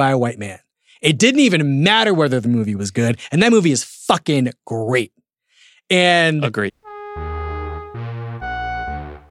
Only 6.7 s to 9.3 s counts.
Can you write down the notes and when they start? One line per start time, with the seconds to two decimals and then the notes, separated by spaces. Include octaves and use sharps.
6.85 G#4
7.16 D#2
7.94 A#2
8.42 A#1 F#5
8.87 D2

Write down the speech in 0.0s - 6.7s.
by a white man. It didn't even matter whether the movie was good, and that movie is fucking great. And Agree.